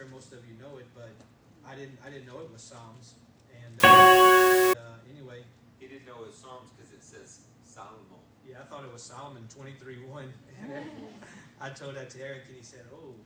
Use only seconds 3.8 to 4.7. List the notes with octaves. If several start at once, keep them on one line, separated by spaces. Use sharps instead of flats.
F#4 C#5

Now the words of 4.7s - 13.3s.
uh, anyway, He didn't know it was Psalms because it says Solomon. yeah, I thought it was Solomon 23:1. And I told that to Eric, and he said, "Oh,